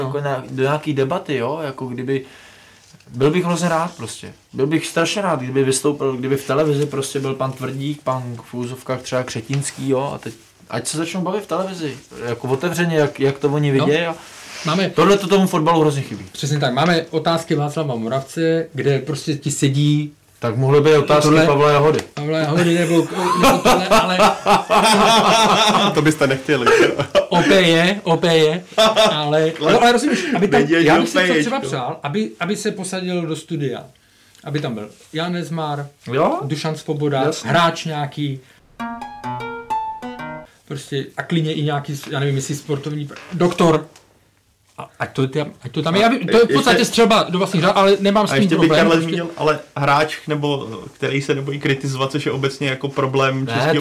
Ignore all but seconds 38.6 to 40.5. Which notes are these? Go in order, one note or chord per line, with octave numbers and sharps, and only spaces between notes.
A#3
G#5
B2
A#4
A5
B3
D#3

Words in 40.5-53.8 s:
prostě a klidně i nějaký, já nevím, jestli sportovní, doktor, a ať to, tam, ať to tam je, já to je v ještě- podstatě střelba do vlastních řád, ale nemám s tím ještě bych problém. Karle prostě. zmínil, ale hráč, nebo který se nebojí kritizovat, což je obecně jako problém Ne, českého